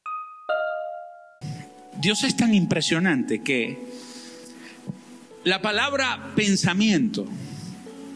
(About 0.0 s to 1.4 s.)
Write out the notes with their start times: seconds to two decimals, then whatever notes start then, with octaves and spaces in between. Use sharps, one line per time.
0.06 D#6
0.49 D#5 F5 F6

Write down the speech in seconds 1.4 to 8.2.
Dios es tan impresionante que la palabra pensamiento,